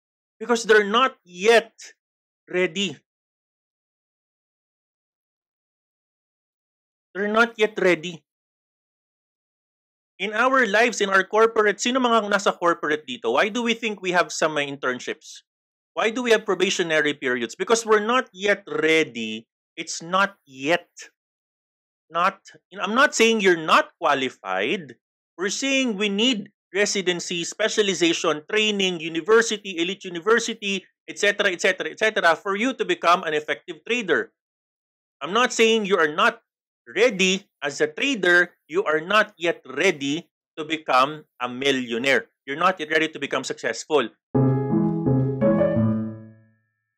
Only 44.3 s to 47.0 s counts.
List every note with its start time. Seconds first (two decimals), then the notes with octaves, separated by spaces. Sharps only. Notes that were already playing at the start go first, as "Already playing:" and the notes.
44.35 C3 G#4
44.70 E3 G#3
45.06 C3 G#4
45.41 E3 G#3 C#5
45.58 D5
45.76 A2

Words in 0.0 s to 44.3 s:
Because they're not yet ready. They're not yet ready. In our lives, in our corporate, sino mga nasa corporate dito? Why do we think we have some internships? Why do we have probationary periods? Because we're not yet ready. It's not yet. Not, I'm not saying you're not qualified. We're saying we need residency, specialization, training, university, elite university, etc., etc., etc., for you to become an effective trader. I'm not saying you are not ready as a trader, you are not yet ready to become a millionaire. You're not yet ready to become successful.